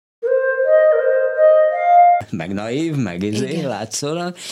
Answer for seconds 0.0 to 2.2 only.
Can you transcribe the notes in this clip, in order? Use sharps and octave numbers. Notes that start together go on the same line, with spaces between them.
A#4
C5
D#5
A#4
C5
D#5
F5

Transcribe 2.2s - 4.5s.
meg naív, meg izé, igen. látszólag,